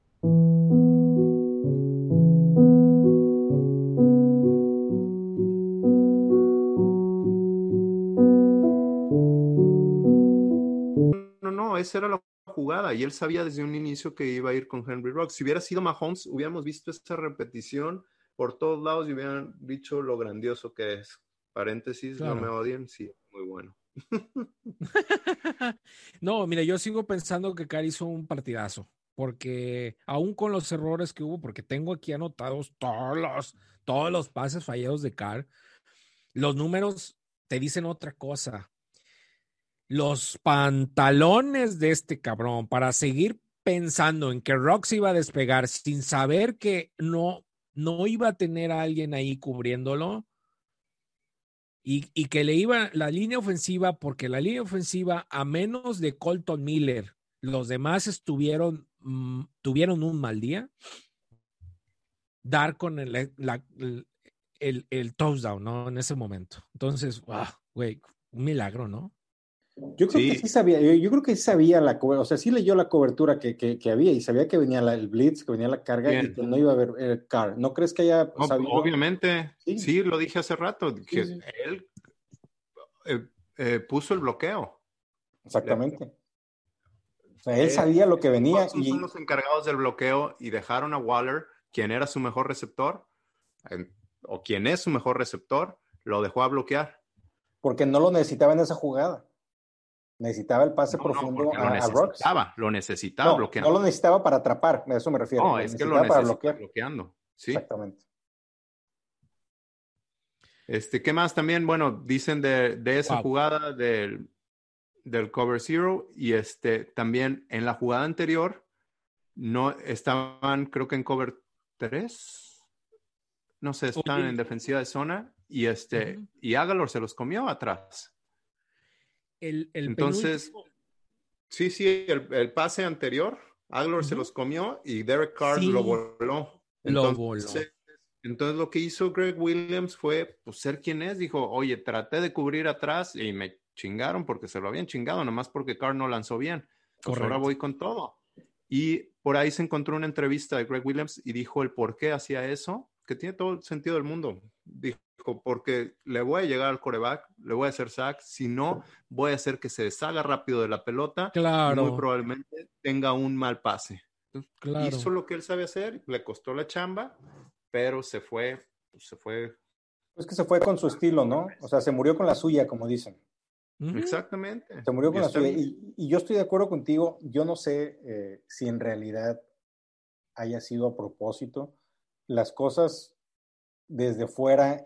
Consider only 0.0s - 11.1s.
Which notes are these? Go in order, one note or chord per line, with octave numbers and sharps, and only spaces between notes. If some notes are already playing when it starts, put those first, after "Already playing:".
E3
B3
F#4
C#3
E3
B3
F#4
C#3
B3
F#4
F#3
F#3
B3
F#4
F#3
F#3
F#3
B3
E4
D3
F#3
B3
E4
D3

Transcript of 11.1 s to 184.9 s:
no, no, no, esa era la jugada y él sabía desde un inicio que iba a ir con Henry Rocks. Si hubiera sido Mahomes, hubiéramos visto esa repetición por todos lados y hubieran dicho lo grandioso que es. Paréntesis, Claro. no me odien, sí, muy bueno. no, mira, yo sigo pensando que Carr hizo un partidazo, porque aún con los errores que hubo, porque tengo aquí anotados todos los, todos los pases fallados de Carr, los números te dicen otra cosa. Los pantalones de este cabrón para seguir pensando en que Rox iba a despegar sin saber que no, no iba a tener a alguien ahí cubriéndolo. Y, y, que le iba la línea ofensiva, porque la línea ofensiva, a menos de Colton Miller, los demás estuvieron, mmm, tuvieron un mal día. Dar con el, la, el, el, el, touchdown, ¿no? En ese momento. Entonces, güey, wow, un milagro, ¿no? Yo creo sí. que sí sabía, yo, yo, creo que sí sabía la cobertura, o sea, sí leyó la cobertura que, que, que había y sabía que venía la, el blitz, que venía la carga Bien. y que no iba a haber el car. ¿No crees que haya no, sabido? Obviamente, sí. sí. lo dije hace rato, que sí, él eh, eh, puso el bloqueo. Exactamente. O sea, él sabía lo que venía. y son los encargados del bloqueo y dejaron a Waller, quien era su mejor receptor, o quien es su mejor receptor, lo dejó a bloquear. Porque no lo necesitaba en esa jugada. Necesitaba el pase no, profundo no, a, lo necesitaba, a lo necesitaba no, bloqueando. No lo necesitaba para atrapar, a eso me refiero. No, es que lo necesitaba para bloquear. bloqueando. Sí. Exactamente. Este, ¿qué más también? Bueno, dicen de, de esa wow. jugada del, del cover zero y este también en la jugada anterior no estaban, creo que en cover 3. No sé, están en defensiva de zona y este uh -huh. y Agalor se los comió atrás. El, el Entonces, penúltimo... sí, sí, el, el, pase anterior, uh -huh. se los comió y Derek Carr sí, lo voló. Lo entonces, voló. Entonces, lo que hizo Greg Williams fue pues, ser quien es. Dijo, oye, traté de cubrir atrás y me chingaron porque se lo habían chingado, nomás porque Carr no lanzó bien. Pues ahora voy con todo. Y por ahí se encontró una entrevista de Greg Williams y dijo el por qué hacía eso, que tiene todo el sentido del mundo. Dijo, porque le voy a llegar al coreback, le voy a hacer sack, si no, voy a hacer que se deshaga rápido de la pelota. Claro. Y muy probablemente tenga un mal pase. Entonces, claro. Hizo lo que él sabe hacer, le costó la chamba, pero se fue, pues se fue. Es que se fue con su estilo, ¿no? O sea, se murió con la suya, como dicen. Uh -huh. Exactamente. Se murió con la suya. Y, y, yo estoy de acuerdo contigo. Yo no sé eh, si en realidad haya sido a propósito. Las cosas desde fuera